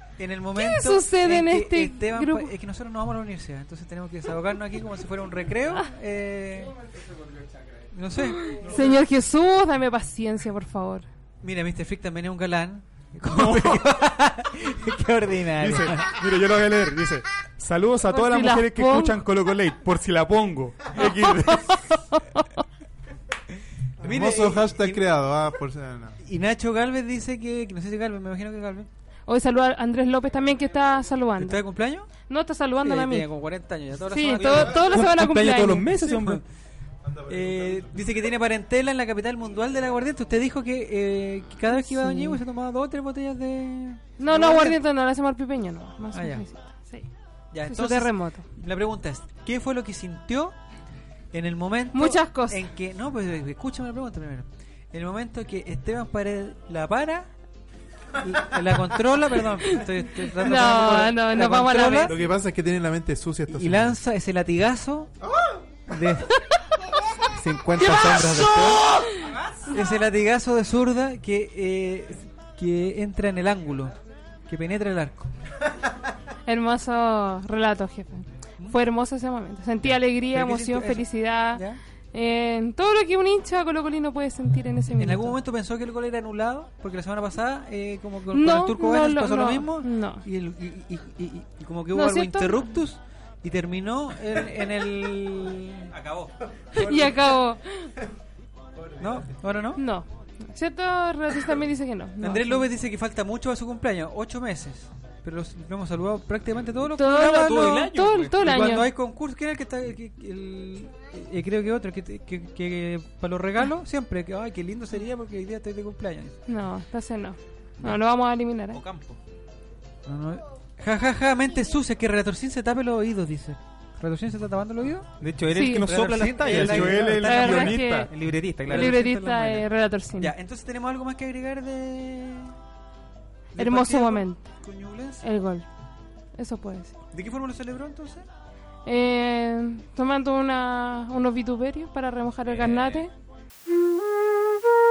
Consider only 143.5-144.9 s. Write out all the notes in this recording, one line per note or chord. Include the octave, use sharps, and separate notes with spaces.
F4
G#4
A#4